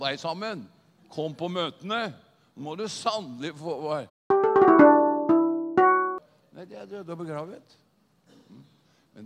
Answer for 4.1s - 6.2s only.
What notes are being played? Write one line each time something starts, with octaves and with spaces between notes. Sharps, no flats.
G4
A4
G4
F#4
E4
D4
E4
F#4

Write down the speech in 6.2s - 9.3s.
Nei, de er døde og begravet. Men